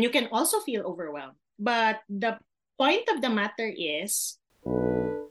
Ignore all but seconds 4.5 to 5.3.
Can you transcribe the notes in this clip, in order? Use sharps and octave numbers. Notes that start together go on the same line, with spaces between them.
B1 D4 A4 B4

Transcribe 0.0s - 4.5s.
you can also feel overwhelmed. But the point of the matter is,